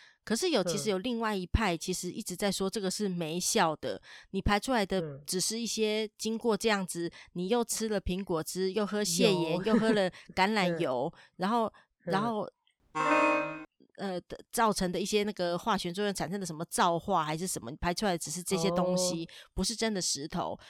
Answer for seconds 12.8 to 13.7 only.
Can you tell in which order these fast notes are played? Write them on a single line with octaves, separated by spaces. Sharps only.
D#3 C4 D4 D#4